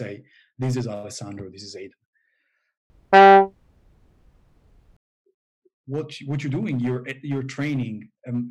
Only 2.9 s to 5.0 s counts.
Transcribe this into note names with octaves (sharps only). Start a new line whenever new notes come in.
G3